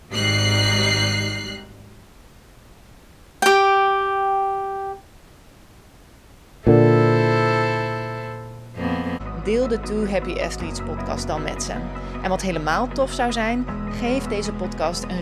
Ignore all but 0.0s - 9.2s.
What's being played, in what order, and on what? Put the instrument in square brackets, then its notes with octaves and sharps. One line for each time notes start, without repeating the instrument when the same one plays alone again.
[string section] G#1 G#2 G3 D#4 F#6 C7
[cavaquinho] G4 G5
[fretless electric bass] A#2 D3 [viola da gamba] E4 A4 C5
[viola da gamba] F2 A#3 B3